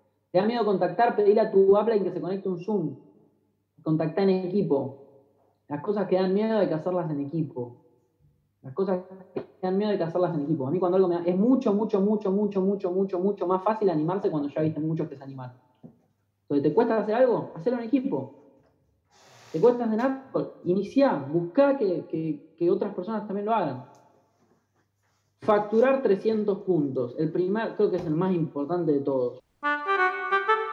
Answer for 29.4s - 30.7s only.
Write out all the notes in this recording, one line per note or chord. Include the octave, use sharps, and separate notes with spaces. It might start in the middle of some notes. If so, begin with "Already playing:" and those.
D4
G4
F#4
G4
A4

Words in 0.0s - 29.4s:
Te da miedo contactar, pedirle a tu Apple que se conecte un Zoom. Contactar en equipo. Las cosas que dan miedo hay que hacerlas en equipo. Las cosas que dan miedo hay que hacerlas en equipo. A mí cuando algo me da, es mucho, mucho, mucho, mucho, mucho, mucho, mucho más fácil animarse cuando ya viste muchos que se animaron. Entonces, ¿te cuesta hacer algo? Hacelo en equipo. ¿Te cuesta cenar? Inicia, busca que, que otras personas también lo hagan. Facturar 300 puntos. El primer, creo que es el más importante de todos.